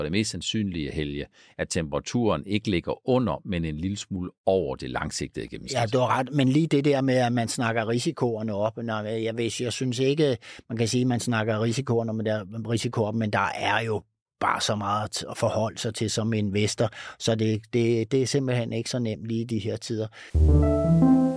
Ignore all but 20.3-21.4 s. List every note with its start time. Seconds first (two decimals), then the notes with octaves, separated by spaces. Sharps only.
20.34 D#2
20.48 D3
20.62 E5
20.84 E3
21.02 C4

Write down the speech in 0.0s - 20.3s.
og det mest sandsynlige helge, at temperaturen ikke ligger under, men en lille smule over det langsigtede gennemsnit. Ja, du har ret, men lige det der med, at man snakker risikoerne op, når jeg, ved, jeg synes ikke, man kan sige, at man snakker risikoerne, men der, risiko op, men der er jo bare så meget at forholde sig til som investor, så det, det, det er simpelthen ikke så nemt lige i de her tider.